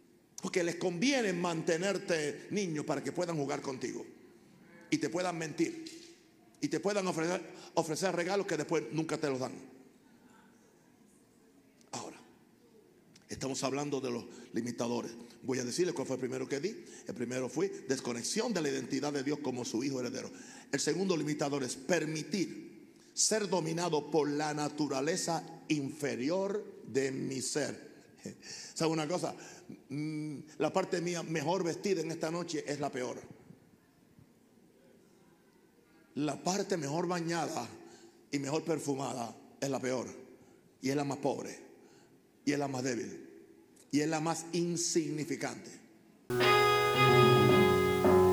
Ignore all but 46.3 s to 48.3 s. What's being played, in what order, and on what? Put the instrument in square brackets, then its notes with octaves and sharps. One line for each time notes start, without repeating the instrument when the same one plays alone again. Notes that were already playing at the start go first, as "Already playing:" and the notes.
Already playing: [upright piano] B2
[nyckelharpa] G#4
[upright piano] C3 [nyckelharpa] G#4
[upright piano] B2
A2
G#2
[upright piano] F#2 [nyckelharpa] G#4
[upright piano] F#2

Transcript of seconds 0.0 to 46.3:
Porque les conviene mantenerte niño para que puedan jugar contigo y te puedan mentir y te puedan ofrecer, ofrecer regalos que después nunca te los dan. Ahora, estamos hablando de los limitadores. Voy a decirles cuál fue el primero que di. El primero fue desconexión de la identidad de Dios como su hijo heredero. El segundo limitador es permitir ser dominado por la naturaleza inferior de mi ser. ¿Sabe una cosa? Mm, la parte mía mejor vestida en esta noche es la peor. La parte mejor bañada y mejor perfumada es la peor. Y es la más pobre. Y es la más débil. Y es la más insignificante.